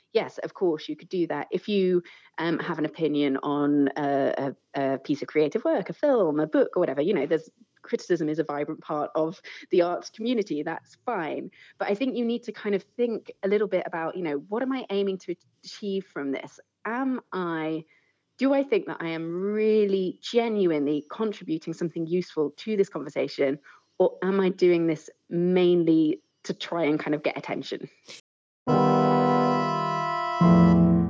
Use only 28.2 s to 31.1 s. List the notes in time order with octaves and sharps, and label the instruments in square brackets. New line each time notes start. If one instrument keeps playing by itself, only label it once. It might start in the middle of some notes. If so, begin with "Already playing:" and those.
[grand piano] D#3 G3 [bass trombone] B3 [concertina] F4 E5 B5
[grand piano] E2 A2 C6 [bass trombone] E3 [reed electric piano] F3